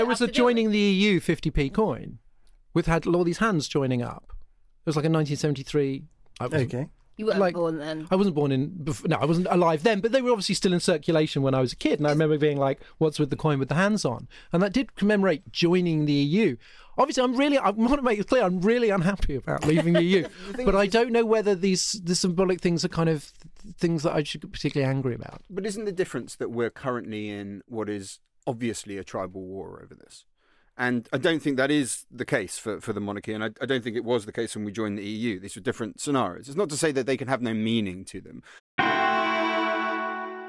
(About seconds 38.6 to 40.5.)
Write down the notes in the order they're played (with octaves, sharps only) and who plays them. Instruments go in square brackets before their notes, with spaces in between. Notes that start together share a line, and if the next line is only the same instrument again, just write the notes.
[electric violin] A3 E4 [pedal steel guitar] F#4 G5 C6